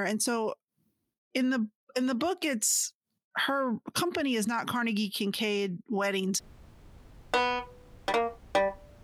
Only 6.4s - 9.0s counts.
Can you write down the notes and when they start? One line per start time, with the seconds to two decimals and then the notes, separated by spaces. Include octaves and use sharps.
7.34 B3
8.08 G3
8.14 A#3
8.55 G3